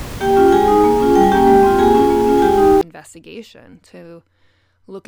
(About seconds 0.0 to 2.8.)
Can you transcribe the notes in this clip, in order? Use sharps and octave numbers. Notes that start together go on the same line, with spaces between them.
A#3 G4 G5
C#4 F4
G5
G#3 G#4 G#5
D#4
A#3
C#4 F4
G3 G5
G#5
A#3 C#4 G4 G5
G#3
C4 F4
A#3 G#4 G#5
C#4 F4
A#3
C#4 F4
G#5
G#3 G4 G5
D#4